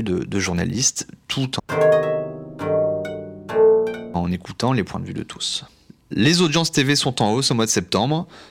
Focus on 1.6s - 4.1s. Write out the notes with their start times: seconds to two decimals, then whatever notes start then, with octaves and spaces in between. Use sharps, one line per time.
1.69 E2 C3 D#3 F#3 C5
1.81 C#5
1.92 D#5
2.03 E5
2.59 G2 D#3 F#3
3.05 F#5
3.49 A#2 F3 A3
3.87 G5
3.94 F#5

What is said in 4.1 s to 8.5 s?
en écoutant les points de vue de tous. Les audiences TV sont en hausse au mois de septembre.